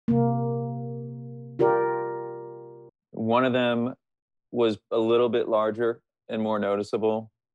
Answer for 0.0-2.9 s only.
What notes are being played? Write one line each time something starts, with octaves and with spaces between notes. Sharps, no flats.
C3 A#3
F4 G4 A#4 D5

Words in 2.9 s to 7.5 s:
One of them was a little bit larger and more noticeable